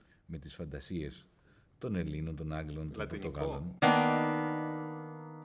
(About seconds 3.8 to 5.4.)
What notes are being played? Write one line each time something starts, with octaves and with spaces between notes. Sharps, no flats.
D#3 A#3 B3 D4 D#4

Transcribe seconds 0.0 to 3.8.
με τις φαντασίες των Ελλήνων, των Άγγλων, των Πορτογάλων.